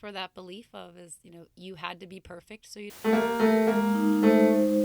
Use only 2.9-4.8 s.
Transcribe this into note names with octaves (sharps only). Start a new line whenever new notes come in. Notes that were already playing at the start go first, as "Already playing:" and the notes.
A3
A#3 G4
A3 A#4
G#3 A#3
D#4
A3 C5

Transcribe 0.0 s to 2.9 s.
where that belief of is, you know, you had to be perfect so you